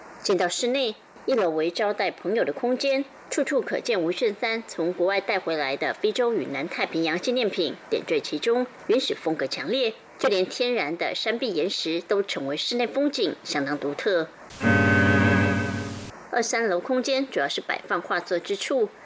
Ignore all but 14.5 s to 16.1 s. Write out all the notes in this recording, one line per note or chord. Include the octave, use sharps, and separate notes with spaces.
G2 A#2 C#3